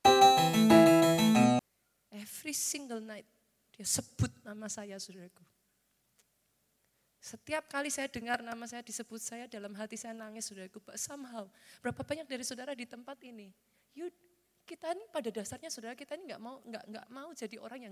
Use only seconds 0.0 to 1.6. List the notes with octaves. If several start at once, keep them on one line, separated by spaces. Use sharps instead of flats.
C4 G4
C4
E3
A3
E3 E4
E3
E3
A3
B2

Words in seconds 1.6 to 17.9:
Every single night dia sebut nama saya saudaraku. Setiap kali saya dengar nama saya disebut saya dalam hati saya nangis saudaraku. But somehow, berapa banyak dari saudara di tempat ini, you, kita ini pada dasarnya saudara kita ini nggak mau nggak nggak mau jadi orang yang